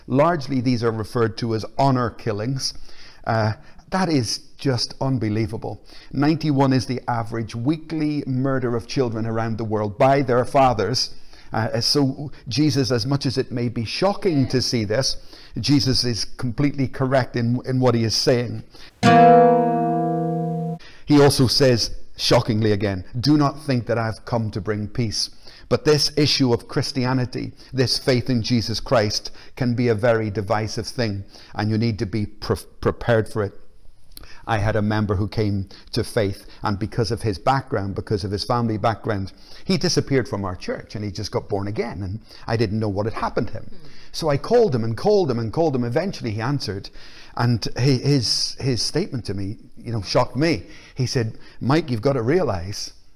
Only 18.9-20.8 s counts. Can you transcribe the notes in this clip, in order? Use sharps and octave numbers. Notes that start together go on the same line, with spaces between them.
E3 A#3 B3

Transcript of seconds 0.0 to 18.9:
Largely, these are referred to as honor killings. Uh, that is just unbelievable. 91 is the average weekly murder of children around the world by their fathers. Uh, so, Jesus, as much as it may be shocking to see this, Jesus is completely correct in, in what he is saying.